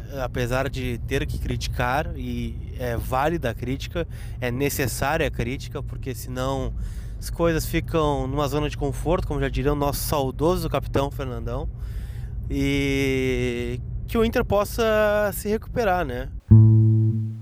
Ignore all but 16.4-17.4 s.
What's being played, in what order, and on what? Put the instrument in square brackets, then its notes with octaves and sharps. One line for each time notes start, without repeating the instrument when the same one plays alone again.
[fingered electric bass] A2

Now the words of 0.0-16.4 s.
apesar de ter que criticar, e é válida a crítica, é necessária a crítica, porque senão as coisas ficam numa zona de conforto, como já diria o nosso saudoso capitão Fernandão, e que o Inter possa se recuperar, né?